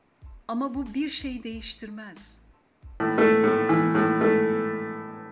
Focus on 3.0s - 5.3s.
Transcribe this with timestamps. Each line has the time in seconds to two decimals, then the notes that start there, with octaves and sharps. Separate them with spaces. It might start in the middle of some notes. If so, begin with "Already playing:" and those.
Already playing: A2 E3
3.18 A3
3.44 A2
3.69 E3
3.95 A2
4.21 A3